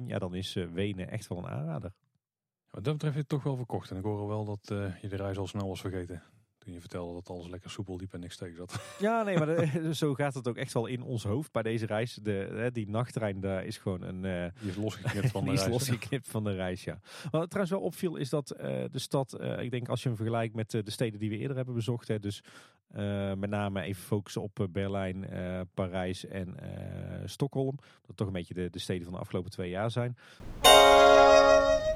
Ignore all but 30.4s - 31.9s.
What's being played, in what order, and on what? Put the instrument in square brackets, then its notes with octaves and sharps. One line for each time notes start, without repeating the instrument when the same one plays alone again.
[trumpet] C#4 [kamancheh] G#4 F5 [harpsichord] C5 F#5 A#5 [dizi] D#5